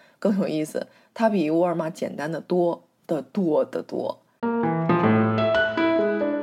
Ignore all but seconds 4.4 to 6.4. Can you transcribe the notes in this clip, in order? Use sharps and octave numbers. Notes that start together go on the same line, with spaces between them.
A#3
E3
F3
A2
E5
F#6
E4
G#3
D4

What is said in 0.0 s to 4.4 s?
更有意思，它比沃尔玛简单的多得多得多。